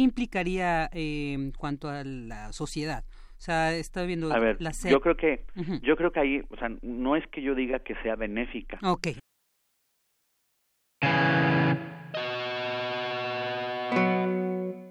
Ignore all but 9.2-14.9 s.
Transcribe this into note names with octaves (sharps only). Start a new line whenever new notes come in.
C#3 E3
F#4 D#5
F#3 B3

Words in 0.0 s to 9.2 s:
implicaría eh, en cuanto a la sociedad? O sea, está viendo a ver, Yo creo que, yo creo que ahí, o sea, no es que yo diga que sea benéfica. Okay,